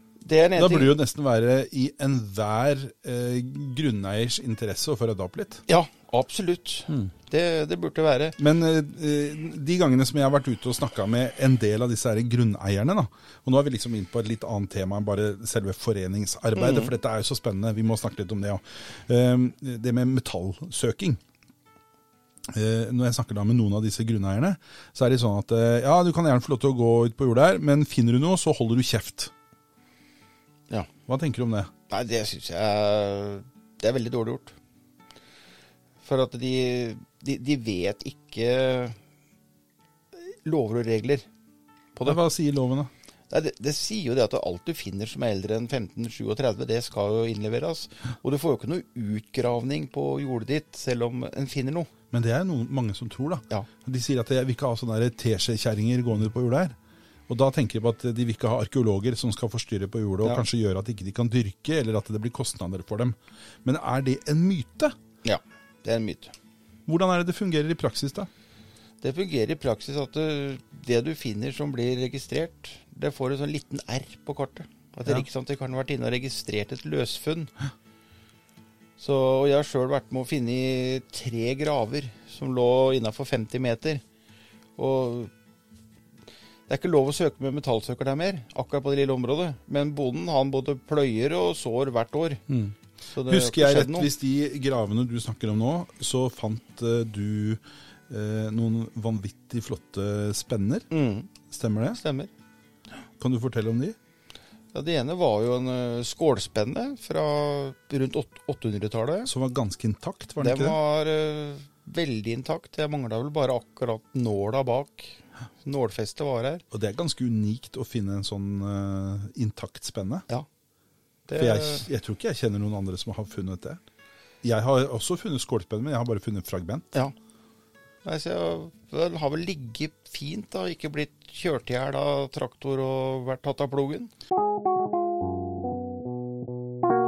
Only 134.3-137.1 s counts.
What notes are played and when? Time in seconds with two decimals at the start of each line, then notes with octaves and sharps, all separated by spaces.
134.31 F#4
134.37 G#3 G#4
134.65 F#4
134.79 G#3
134.93 F4
135.21 F#2
135.64 B3
136.05 B2
136.48 B2
136.83 F4
136.90 A#3 F#4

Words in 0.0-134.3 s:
Da burde det jo nesten være i enhver eh, grunneiers interesse å få rydda opp litt. Ja, absolutt. Mm. Det, det burde være. Men eh, de gangene som jeg har vært ute og snakka med en del av disse her grunneierne, da, og nå er vi liksom inn på et litt annet tema enn bare selve foreningsarbeidet, for dette er jo så spennende, vi må snakke litt om det òg. det med metallsøking. Eh, når jeg snakker da med noen av disse grunneierne, så er det sånn at eh, ja, du kan gjerne få lov til å gå ut på jordet her, men finner du noe, så holder du kjeft. Ja. Hva tenker du om det? Nei, det syns jeg Det er veldig dårlig gjort. For at de, de, de vet ikke lover og regler på det. Hva sier loven, da? Nei, det, det sier jo det at alt du finner som er eldre enn 1537, det skal jo innleveres. Og du får jo ikke noe utgravning på jordet ditt selv om en finner noe. Men det er noen, mange som tror, da. Ja. De sier at jeg vil ikke ha sånne teskjekjerringer gående på jordet her. Og da tenker de på at de vil ikke ha arkeologer som skal forstyrre på jordet og Ja. kanskje gjøre at ikke de kan dyrke, eller at det blir kostnader for dem. Men er det en myte? ja. Det er en myte. Hvordan er det det fungerer i praksis, da? Det fungerer i praksis at du, det du finner som blir registrert, det får en sånn liten R på kartet. At det Ja. er ikke sant, det kan ha vært inne og registrert et løsfunn. Så og Jeg har sjøl vært med å finne tre graver som lå innafor 50 meter. Og det er ikke lov å søke med metallsøker der mer, akkurat på det lille området. Men bonden han både pløyer og sår hvert år. Så det Husker jeg rett, noe. hvis de gravene du snakker om nå, så fant eh, du eh, noen vanvittig flotte spenner. Mm, Stemmer det? stemmer. Kan du fortelle om de? Ja, Det ene var jo en uh, skålspenne fra rundt 800-tallet. Som var ganske intakt, var den Den ikke det? var eh, veldig intakt. Jeg mangla vel bare akkurat nåla bak. Nålfestet var her. Og det er ganske unikt å finne en sånn uh, intakt spenne. Ja. Det, For jeg, jeg tror ikke jeg kjenner noen andre som har funnet det. Jeg har også funnet skålspenn, men jeg har bare funnet fragment. Ja. Nei, så jeg har vel ligget fint, da. Ikke blitt kjørt i hjel av traktor og vært tatt av plogen.